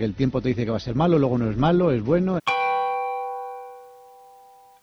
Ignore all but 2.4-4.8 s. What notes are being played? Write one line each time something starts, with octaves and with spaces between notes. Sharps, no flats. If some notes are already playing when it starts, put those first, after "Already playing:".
B4 G5 C#6